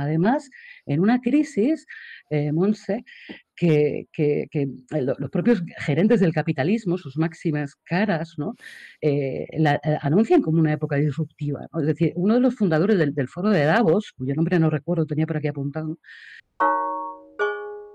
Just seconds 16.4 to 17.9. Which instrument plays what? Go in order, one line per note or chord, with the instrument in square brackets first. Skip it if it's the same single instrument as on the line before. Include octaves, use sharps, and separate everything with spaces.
[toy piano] D#4 F#4 A#4 C#5 F5 [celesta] A#5 C#6
[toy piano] G#4 C5 D#5 G#5 C#6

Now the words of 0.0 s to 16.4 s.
Además, en una crisis, eh, Monse, que, eh, los propios gerentes del capitalismo, sus máximas caras, ¿no? Eh, la, anuncian como una época disruptiva. Es decir, uno de los fundadores del, del, foro de Davos, cuyo nombre no recuerdo, tenía por aquí apuntado,